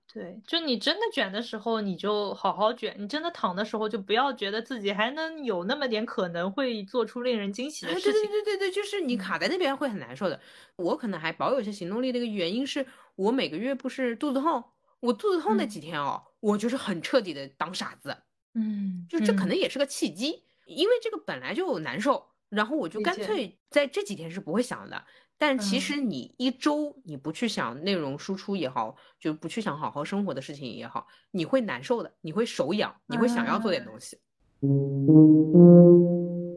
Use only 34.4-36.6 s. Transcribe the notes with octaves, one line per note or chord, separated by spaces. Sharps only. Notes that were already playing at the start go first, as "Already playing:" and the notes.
C#3
D#3
F3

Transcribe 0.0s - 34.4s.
对，就你真的卷的时候，你就好好卷；你真的躺的时候，就不要觉得自己还能有那么点可能会做出令人惊喜的事情。对对对对对，就是你卡在那边会很难受的。我可能还保有一些行动力的一个原因是我每个月不是肚子痛，我肚子痛那几天哦，我就是很彻底的当傻子。嗯，就这可能也是个契机，因为这个本来就难受，然后我就干脆在这几天是不会想的。但其实你一周你不去想内容输出也好，就不去想好好生活的事情也好，你会难受的，你会手痒，你会想要做点东西。